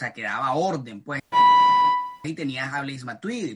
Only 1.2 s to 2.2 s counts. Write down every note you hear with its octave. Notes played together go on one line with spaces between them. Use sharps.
B5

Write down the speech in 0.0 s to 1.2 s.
sea, que daba orden, pues